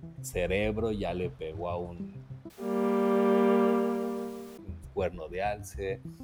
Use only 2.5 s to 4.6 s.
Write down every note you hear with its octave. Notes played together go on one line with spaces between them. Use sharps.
G3 A#3